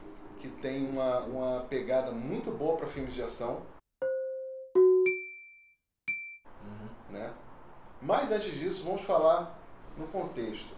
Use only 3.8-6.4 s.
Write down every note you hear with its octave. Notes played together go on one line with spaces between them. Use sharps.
C5
F#4
D7
D7